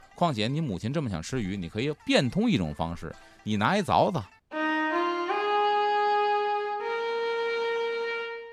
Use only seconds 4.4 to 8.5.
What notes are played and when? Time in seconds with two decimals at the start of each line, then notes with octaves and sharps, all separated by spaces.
4.53 D#4
4.92 F4
5.30 G#4
6.82 A#4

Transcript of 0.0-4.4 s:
况且你母亲这么想吃鱼，你可以变通一种方式，你拿一凿子，